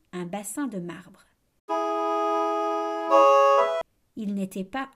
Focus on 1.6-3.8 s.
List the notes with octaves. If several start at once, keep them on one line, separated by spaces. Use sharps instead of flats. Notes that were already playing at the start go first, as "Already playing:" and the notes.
E4 G#4
G#4 C#5
B4 E5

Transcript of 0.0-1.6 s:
un bassin de marbre.